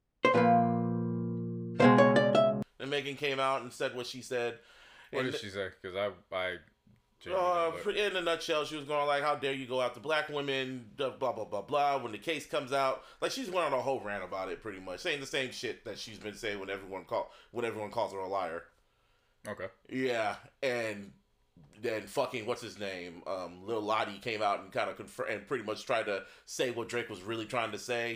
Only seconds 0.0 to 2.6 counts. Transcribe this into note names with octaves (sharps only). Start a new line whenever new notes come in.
C5
A#2 F3 A#3 B4
C#2 B2 G#3 C5
C#5
D5
E5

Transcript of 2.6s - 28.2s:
Then Megan came out and said what she said. What And did she say? Because I I. uh, in a nutshell, she was going like, "How dare you go after black women?" Blah blah blah blah blah. When the case comes out, like she's went on a whole rant about it, pretty much saying the same shit that she's been saying when everyone call when everyone calls her a liar. okay. Yeah, and then fucking what's his name, um, Lil Yachty came out and kind of conf- and pretty much tried to say what Drake was really trying to say.